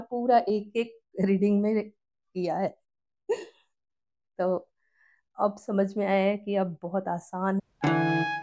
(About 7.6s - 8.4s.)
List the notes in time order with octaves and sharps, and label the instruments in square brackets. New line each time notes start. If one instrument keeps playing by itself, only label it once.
[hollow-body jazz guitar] D3 E3 [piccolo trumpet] G#5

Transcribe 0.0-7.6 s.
पूरा एक एक रीडिंग में किया है। तो अब समझ में आया है कि अब बहुत आसान